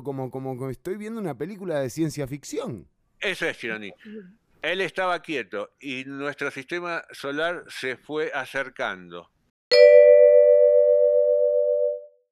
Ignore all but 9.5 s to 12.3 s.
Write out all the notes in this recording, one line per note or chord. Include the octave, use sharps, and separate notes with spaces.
B4 D5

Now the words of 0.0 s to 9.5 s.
Como, como estoy viendo una película de ciencia ficción. Eso es, Chironi. Él estaba quieto y nuestro sistema solar se fue acercando,